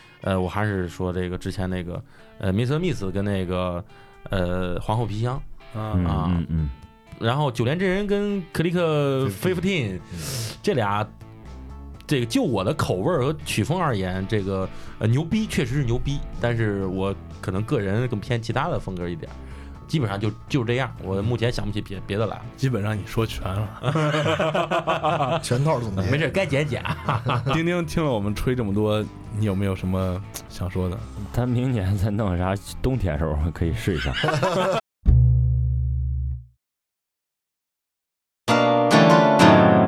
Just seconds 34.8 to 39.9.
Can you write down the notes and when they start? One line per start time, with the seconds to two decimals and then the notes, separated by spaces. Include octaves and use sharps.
35.06 C#2 B2
38.48 B2 A#3 D4 F5
38.91 D3 E3 G3 A3 C#4 D4
39.10 F4 B4
39.39 F#2 A2 C3 D#3 F#3 A3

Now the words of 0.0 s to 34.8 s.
呃，我还是说这个之前那个 呃 Mr. Miss 跟那个 呃皇后皮箱。啊嗯啊嗯嗯，然后九连真人跟 Click Fifteen 这俩，这个就我的口味和曲风而言，这个呃牛逼确实是牛逼，但是我可能个人更偏其他的风格一点，基本上就就这样。我目前想不起别别的来了，基本上你说全了。全套总结。没事，该剪剪。丁丁听了我们吹这么多，你有没有什么想说的？他明年再弄啥冬天时候可以试一下。